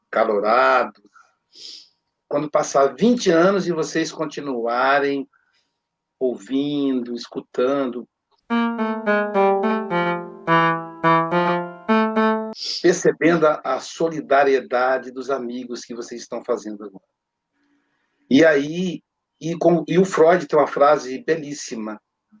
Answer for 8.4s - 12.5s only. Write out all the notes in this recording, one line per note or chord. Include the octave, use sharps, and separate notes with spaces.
A#3
A3
G#3
G3
A3
F3
E3
E3
F3
A3
A3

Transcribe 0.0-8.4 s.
calorados. Quando passar 20 anos e vocês continuarem ouvindo, escutando,